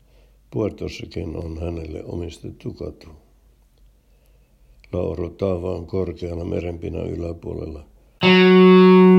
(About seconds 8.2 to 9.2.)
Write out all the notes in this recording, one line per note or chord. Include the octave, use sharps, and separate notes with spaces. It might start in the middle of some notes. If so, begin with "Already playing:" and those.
F#3